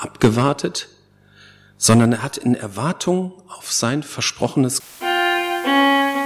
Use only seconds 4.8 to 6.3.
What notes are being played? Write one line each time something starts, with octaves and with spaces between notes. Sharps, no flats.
F4 G5
C#4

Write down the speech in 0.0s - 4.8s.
abgewartet, sondern er hat in Erwartung auf sein versprochenes,